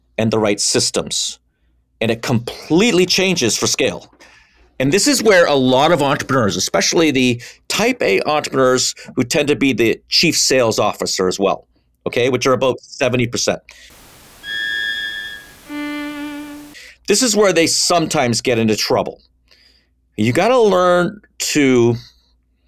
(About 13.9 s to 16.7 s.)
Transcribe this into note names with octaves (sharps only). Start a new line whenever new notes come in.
G#6 A6
D4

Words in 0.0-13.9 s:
and the right systems. And it completely changes for scale. And this is where a lot of entrepreneurs, especially the type A entrepreneurs who tend to be the chief sales officer as well, okay, which are about 70%.